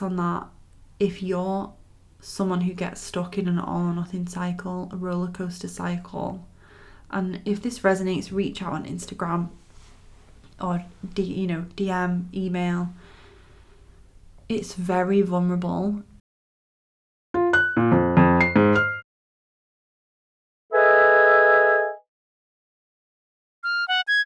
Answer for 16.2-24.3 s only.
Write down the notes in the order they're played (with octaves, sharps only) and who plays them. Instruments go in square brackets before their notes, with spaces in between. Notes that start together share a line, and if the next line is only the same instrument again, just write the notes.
[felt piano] F4
F#6
A#2
F2
F2
C7
G#2
F6
[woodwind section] G#4 A4 B4 D#5 E5 G#5
[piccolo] F6
F#5
G#6